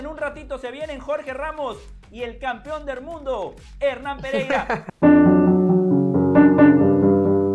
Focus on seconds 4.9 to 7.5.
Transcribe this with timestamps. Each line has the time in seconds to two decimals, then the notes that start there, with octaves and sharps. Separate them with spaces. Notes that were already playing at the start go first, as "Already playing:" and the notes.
5.02 F2 D4
5.25 F#3
5.46 F#3
5.69 F#3
5.91 C#3
6.14 F#2
6.35 F#2 D4
6.57 C#3 D4
6.80 G2
7.02 G2
7.25 G2